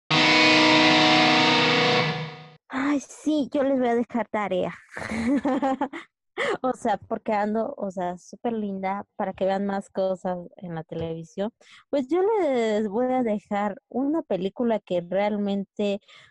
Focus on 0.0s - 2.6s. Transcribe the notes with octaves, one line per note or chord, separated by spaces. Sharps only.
D#3 B3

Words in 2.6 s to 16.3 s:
Ay, sí, yo les voy a dejar tarea. o sea, porque ando, o sea, súper linda para que vean más cosas en la televisión. Pues yo les voy a dejar una película que realmente